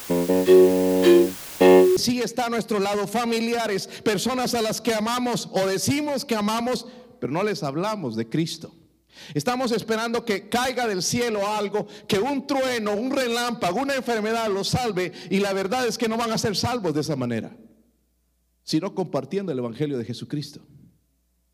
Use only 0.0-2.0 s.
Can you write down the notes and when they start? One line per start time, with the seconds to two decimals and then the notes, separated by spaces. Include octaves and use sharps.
0.09 F2
0.28 F#2
0.47 F#2 F#4
1.04 F4
1.60 F#2 F#4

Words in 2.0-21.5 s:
sí está a nuestro lado, familiares, personas a las que amamos o decimos que amamos, pero no les hablamos de Cristo. Estamos esperando que caiga del cielo algo, que un trueno, un relámpago, una enfermedad los salve y la verdad es que no van a ser salvos de esa manera, sino compartiendo el Evangelio de Jesucristo.